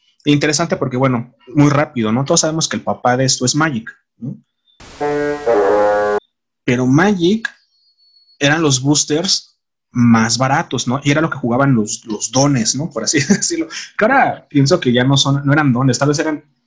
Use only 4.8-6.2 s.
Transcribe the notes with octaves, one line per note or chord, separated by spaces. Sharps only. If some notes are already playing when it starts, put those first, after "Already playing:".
D3
A#2
G#2
G2
G#2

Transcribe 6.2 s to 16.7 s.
Pero Magic eran los boosters más baratos, ¿no? Y era lo que jugaban los, los dones, ¿no? Por así decirlo. Que ahora pienso que ya no son, no eran dones, tal vez eran